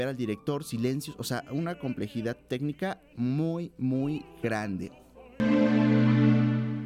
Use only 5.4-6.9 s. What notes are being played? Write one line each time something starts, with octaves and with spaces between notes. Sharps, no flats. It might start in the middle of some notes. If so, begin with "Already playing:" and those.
Already playing: B2 A3 D4 C5